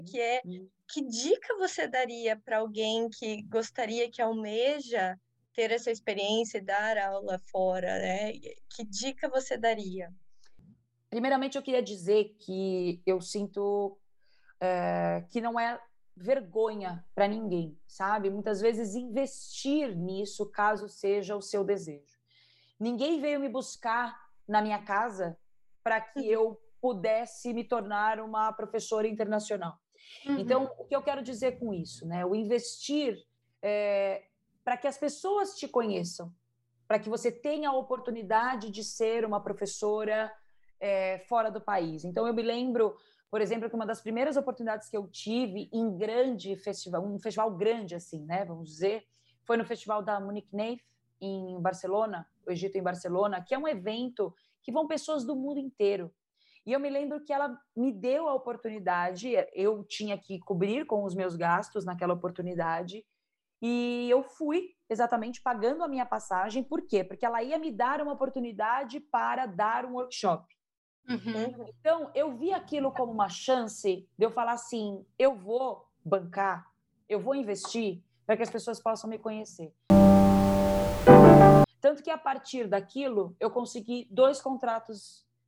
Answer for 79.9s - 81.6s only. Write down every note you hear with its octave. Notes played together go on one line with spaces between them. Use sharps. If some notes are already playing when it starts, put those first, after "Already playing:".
Already playing: G2 E3 G3
D2 D3 G3 G4 B4
E4 A4
G4